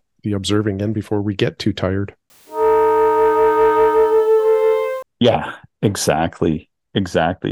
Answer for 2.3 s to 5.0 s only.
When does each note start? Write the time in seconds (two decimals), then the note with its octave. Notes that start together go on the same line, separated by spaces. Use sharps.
2.50 D#4 A4
4.39 C5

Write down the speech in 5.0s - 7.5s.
Yeah, exactly. Exactly.